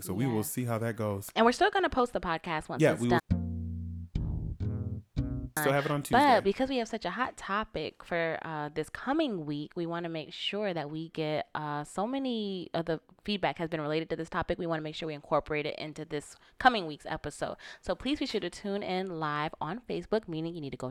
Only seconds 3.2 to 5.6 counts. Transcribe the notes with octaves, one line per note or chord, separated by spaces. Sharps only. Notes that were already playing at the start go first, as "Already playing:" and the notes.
F2 F3 A#3
E1 A1 D#2
F2 G#2 B2
G1 C2 B2 C#4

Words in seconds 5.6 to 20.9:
still have it on Tuesday. But because we have such a hot topic for uh, this coming week, we want to make sure that we get uh, so many of the feedback has been related to this topic. We want to make sure we incorporate it into this coming week's episode. So please be sure to tune in live on Facebook, meaning you need to go